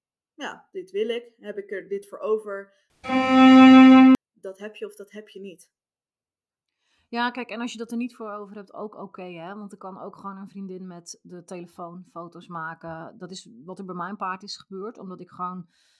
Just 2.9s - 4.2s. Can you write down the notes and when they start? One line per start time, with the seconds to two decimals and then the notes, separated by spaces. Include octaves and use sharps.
3.08 C4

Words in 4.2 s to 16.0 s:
dat heb je of dat heb je niet. Ja, kijk, en als je dat er niet voor over hebt, ook oké, hè. Want er kan ook gewoon een vriendin met de telefoon foto's maken. Dat is wat er bij mijn paard is gebeurd, omdat ik gewoon...